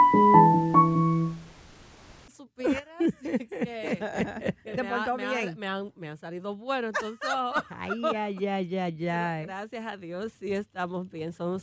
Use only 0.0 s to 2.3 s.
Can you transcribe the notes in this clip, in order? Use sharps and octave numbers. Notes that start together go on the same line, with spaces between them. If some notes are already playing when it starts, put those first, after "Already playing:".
Already playing: B5
G#3
E3 A5
E3
E3 C#6
E3